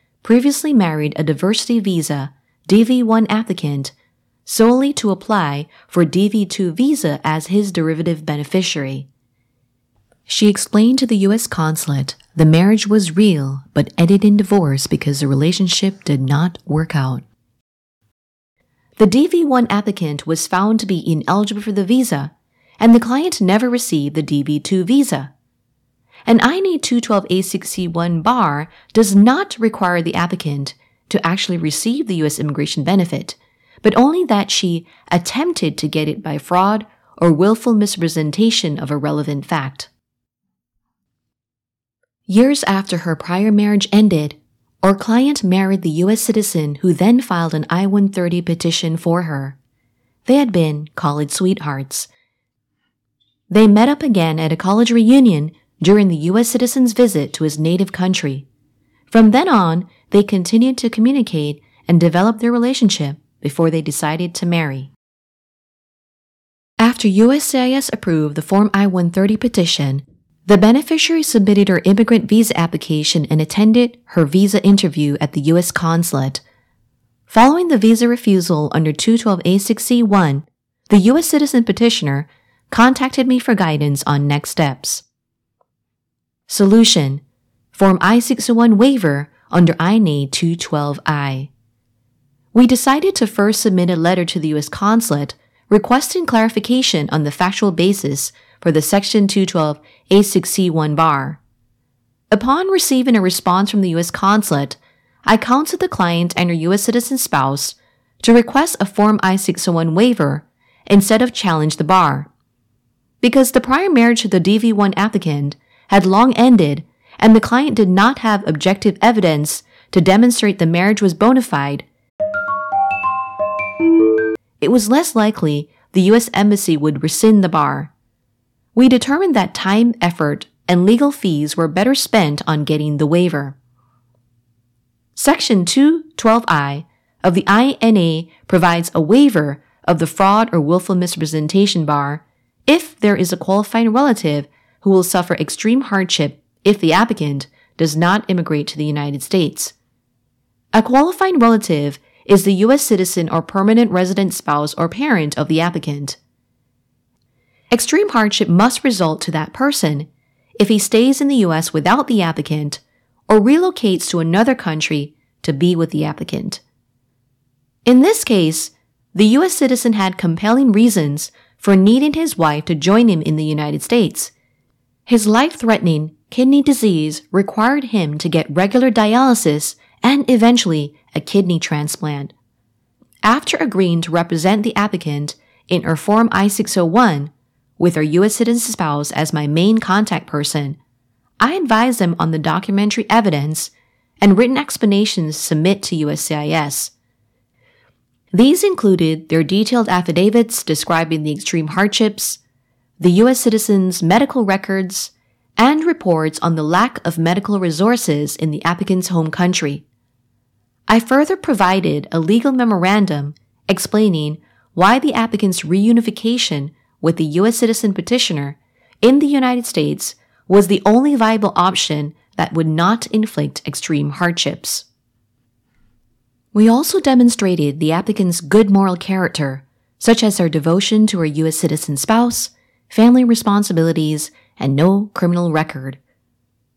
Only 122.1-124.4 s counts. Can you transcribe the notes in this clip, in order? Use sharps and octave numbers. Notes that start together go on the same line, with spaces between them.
D#5
F6
C#6
G5
E7
C6
D#5
D7
E4
A4
G6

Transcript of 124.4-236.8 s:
it was less likely the U.S. Embassy would rescind the bar. We determined that time, effort, and legal fees were better spent on getting the waiver. Section 212I of the INA provides a waiver of the fraud or willful misrepresentation bar if there is a qualifying relative who will suffer extreme hardship if the applicant does not immigrate to the United States. A qualifying relative is the U.S. citizen or permanent resident spouse or parent of the applicant. Extreme hardship must result to that person if he stays in the U.S. without the applicant or relocates to another country to be with the applicant. In this case, the U.S. citizen had compelling reasons for needing his wife to join him in the United States. His life threatening kidney disease required him to get regular dialysis and eventually a kidney transplant. After agreeing to represent the applicant in Form I 601, with her U.S. citizen spouse as my main contact person, I advised them on the documentary evidence and written explanations submit to USCIS. These included their detailed affidavits describing the extreme hardships, the U.S. citizens' medical records, and reports on the lack of medical resources in the applicant's home country. I further provided a legal memorandum explaining why the applicant's reunification with the U.S. citizen petitioner in the United States was the only viable option that would not inflict extreme hardships. We also demonstrated the applicant's good moral character, such as her devotion to her U.S. citizen spouse, family responsibilities, and no criminal record.